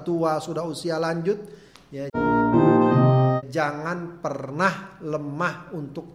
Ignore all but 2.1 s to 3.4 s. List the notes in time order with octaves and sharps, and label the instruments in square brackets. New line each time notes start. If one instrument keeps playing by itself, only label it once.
[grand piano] A#1 [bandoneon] A#4
[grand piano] A#2 F3 D#4 G4 [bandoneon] C5
[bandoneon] C5
[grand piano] C3 [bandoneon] D#5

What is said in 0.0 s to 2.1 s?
tua, sudah usia lanjut, ya